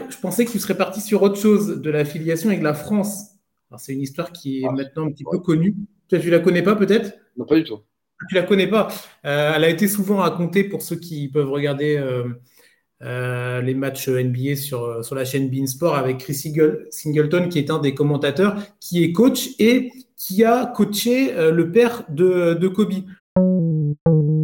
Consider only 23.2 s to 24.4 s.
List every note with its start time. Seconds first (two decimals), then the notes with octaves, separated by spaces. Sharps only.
23.36 F#3
23.59 E3
23.71 D#3
23.82 D3
24.06 E3
24.13 D#3
24.21 D3
24.28 D#3